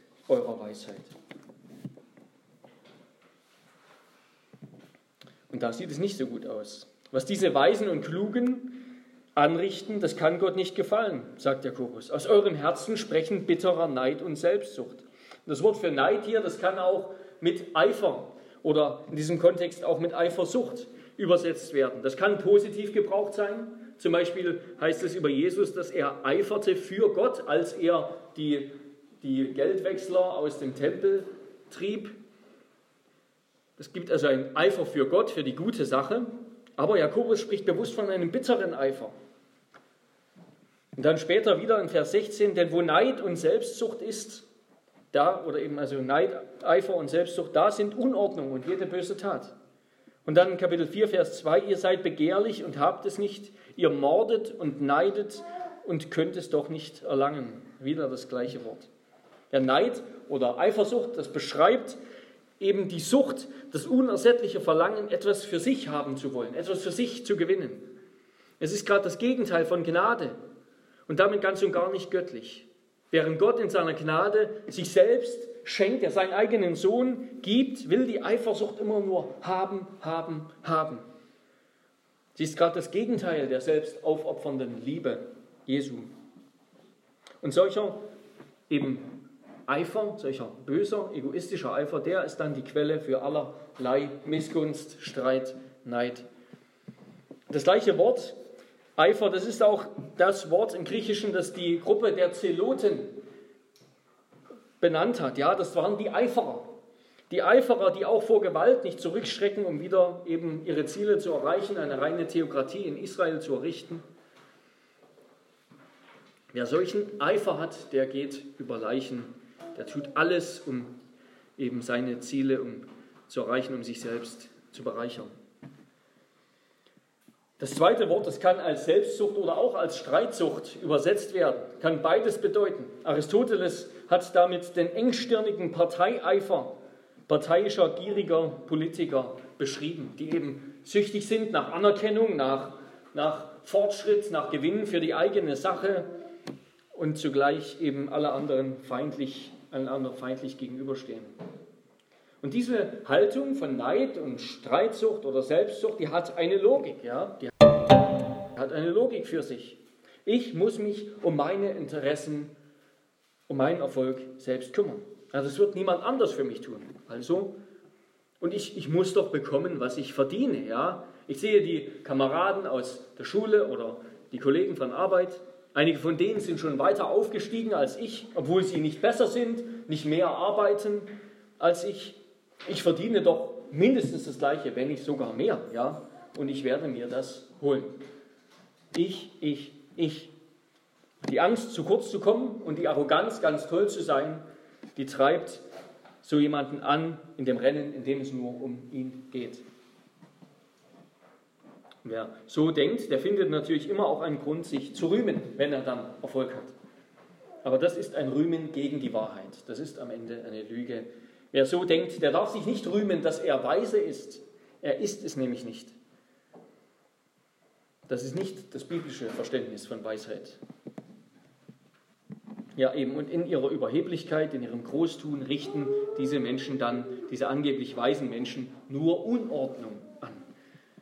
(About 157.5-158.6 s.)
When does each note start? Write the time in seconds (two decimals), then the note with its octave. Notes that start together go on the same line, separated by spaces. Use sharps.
157.61 D2 D5
157.90 C3 G3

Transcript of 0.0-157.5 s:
eurer Weisheit? Und da sieht es nicht so gut aus. Was diese Weisen und Klugen anrichten, das kann Gott nicht gefallen, sagt Jakobus. Aus eurem Herzen sprechen bitterer Neid und Selbstsucht. Das Wort für Neid hier, das kann auch mit Eifer oder in diesem Kontext auch mit Eifersucht übersetzt werden. Das kann positiv gebraucht sein. Zum Beispiel heißt es über Jesus, dass er eiferte für Gott, als er die, die Geldwechsler aus dem Tempel trieb. Es gibt also einen Eifer für Gott, für die gute Sache, aber Jakobus spricht bewusst von einem bitteren Eifer. Und dann später wieder in Vers 16, denn wo Neid und Selbstsucht ist, da, oder eben also Neid, Eifer und Selbstsucht, da sind Unordnung und jede böse Tat. Und dann in Kapitel 4, Vers 2, ihr seid begehrlich und habt es nicht, ihr mordet und neidet und könnt es doch nicht erlangen. Wieder das gleiche Wort. Der Neid oder Eifersucht, das beschreibt eben die Sucht, das unersättliche Verlangen, etwas für sich haben zu wollen, etwas für sich zu gewinnen. Es ist gerade das Gegenteil von Gnade und damit ganz und gar nicht göttlich. Während Gott in seiner Gnade sich selbst schenkt, er seinen eigenen Sohn gibt, will die Eifersucht immer nur haben, haben, haben. Sie ist gerade das Gegenteil der selbst aufopfernden Liebe Jesu. Und solcher eben Eifer, solcher böser, egoistischer Eifer, der ist dann die Quelle für allerlei Missgunst, Streit, Neid. Das gleiche Wort, Eifer, das ist auch das Wort im Griechischen, das die Gruppe der Zeloten benannt hat. Ja, das waren die Eiferer. Die Eiferer, die auch vor Gewalt nicht zurückschrecken, um wieder eben ihre Ziele zu erreichen, eine reine Theokratie in Israel zu errichten. Wer solchen Eifer hat, der geht über Leichen der tut alles, um eben seine Ziele um, zu erreichen, um sich selbst zu bereichern. Das zweite Wort, das kann als Selbstsucht oder auch als Streitsucht übersetzt werden, kann beides bedeuten. Aristoteles hat damit den engstirnigen Parteieifer parteiischer, gieriger Politiker beschrieben, die eben süchtig sind nach Anerkennung, nach, nach Fortschritt, nach Gewinn für die eigene Sache und zugleich eben alle anderen feindlich, allen anderen feindlich gegenüberstehen. Und diese Haltung von Neid und Streitsucht oder Selbstsucht, die hat eine Logik, ja, die